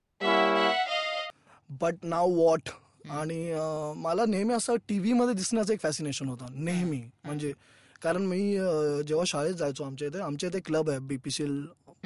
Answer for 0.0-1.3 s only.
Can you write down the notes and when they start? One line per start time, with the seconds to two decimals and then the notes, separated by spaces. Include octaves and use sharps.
0.22 G3 A#3 C#4 E4 E5 F#5
0.56 E5 F#5
0.88 D#5 F5